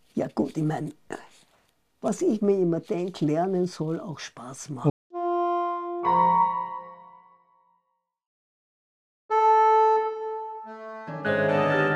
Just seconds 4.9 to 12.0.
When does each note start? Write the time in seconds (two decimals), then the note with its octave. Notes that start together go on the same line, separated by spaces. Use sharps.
5.13 F4
6.03 F3 A#5 B5 C#6
9.30 A4
10.65 A3
11.07 D#3 C#4 D4
11.25 G#2 G#3 C5 E5 F#6
11.48 D3 B3 D#5 A5
11.70 G4 F6 A6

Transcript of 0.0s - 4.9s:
ja gut, ich meine, was ich mir immer denke, lernen soll auch Spaß machen.